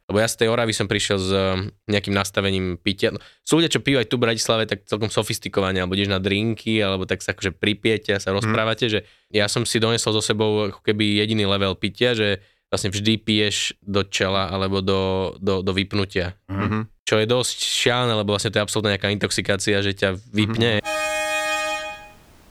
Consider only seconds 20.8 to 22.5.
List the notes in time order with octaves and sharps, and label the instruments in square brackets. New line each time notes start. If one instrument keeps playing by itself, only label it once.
[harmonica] D#4 D#5 G#5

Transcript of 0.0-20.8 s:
Lebo ja z tej Oravy som prišiel s um, nejakým nastavením pitia. No, sú ľudia, čo pijú aj tu v Bratislave, tak celkom sofistikovane, alebo ideš na drinky, alebo tak sa akože pripijete a sa rozprávate, že ja som si donesol so sebou ako keby jediný level pitia, že vlastne vždy piješ do čela alebo do, do, do vypnutia Mhm. čo je dosť šialené, lebo vlastne to je absolútna nejaká intoxikácia, že ťa vypne, Mhm.